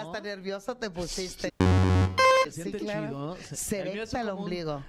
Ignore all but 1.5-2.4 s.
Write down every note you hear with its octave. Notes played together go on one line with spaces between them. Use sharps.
F#2
C5 C6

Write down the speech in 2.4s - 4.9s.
Se sí, siente claro. chido. Se El mío es el como un- ombligo.